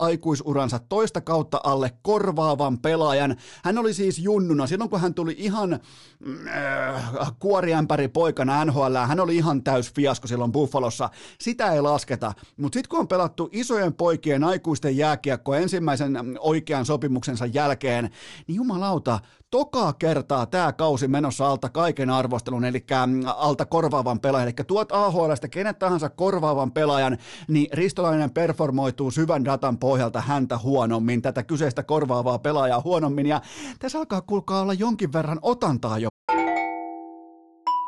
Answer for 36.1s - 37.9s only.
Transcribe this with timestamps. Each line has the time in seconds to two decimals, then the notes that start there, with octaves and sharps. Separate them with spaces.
36.29 E4 G4 B4 A5
36.38 G5
36.47 F5
36.56 G5
37.67 B5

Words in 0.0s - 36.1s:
aikuisuransa uransa toista kautta alle korvaavan pelaajan. Hän oli siis junnuna, silloin kun hän tuli ihan äh, kuoriämpäri poikana NHL, hän oli ihan täys fiasko silloin Buffalossa. Sitä ei lasketa, mutta sitten kun on pelattu isojen poikien aikuisten jääkiekko ensimmäisen oikean sopimuksensa jälkeen, niin jumalauta, tokaa kertaa tämä kausi menossa alta kaiken arvostelun, eli alta korvaavan pelaajan, eli tuot AHLstä kenet tahansa korvaavan pelaajan, niin Ristolainen performoituu syvän datan pohjalta häntä huonommin, tätä kyseistä korvaavaa pelaajaa huonommin, ja tässä alkaa kuulkaa olla jonkin verran otantaa jo